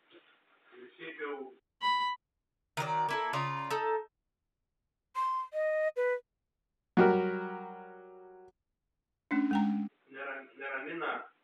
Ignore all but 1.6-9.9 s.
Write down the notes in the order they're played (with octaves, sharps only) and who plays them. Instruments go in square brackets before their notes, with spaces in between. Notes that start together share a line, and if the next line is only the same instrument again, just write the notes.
[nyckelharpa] B5
[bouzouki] D#3 F#3 A#4 D5
A#3 E4 A4
C#3 F4 D5 A#5
D#4 A4
[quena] C6
D#5
B4
[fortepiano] F#3 G3 F#4 G4 A#4
[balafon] A3 C#4 D4
G#3 G5 A#5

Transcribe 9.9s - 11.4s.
neramina